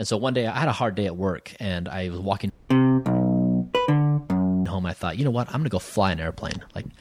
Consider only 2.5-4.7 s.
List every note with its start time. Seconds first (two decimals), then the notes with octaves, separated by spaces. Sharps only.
2.70 C3
3.06 B1
3.75 B4
3.88 D3
4.30 F#2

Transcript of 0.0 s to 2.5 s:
And so one day I had a hard day at work, and I was walking